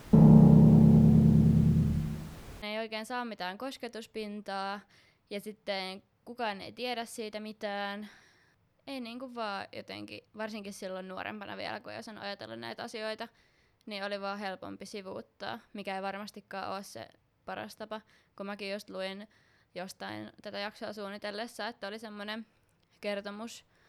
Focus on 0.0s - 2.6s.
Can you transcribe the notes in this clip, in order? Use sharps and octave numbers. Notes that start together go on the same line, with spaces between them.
E1 D#3 F#3 A3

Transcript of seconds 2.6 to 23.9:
ei oikein saa mitään kosketuspintaa, ja sitten kukaan ei tiedä siitä mitään, ei niinku vaan jotenkin, varsinkin silloin nuorempana vielä, kun jos on ajatellut näitä asioita, niin oli vaan helpompi sivuuttaa, mikä ei varmastikaan ole se paras tapa. Kun mäkin just luin jostain tätä jaksoa suunnitellessa, että oli semmoinen kertomus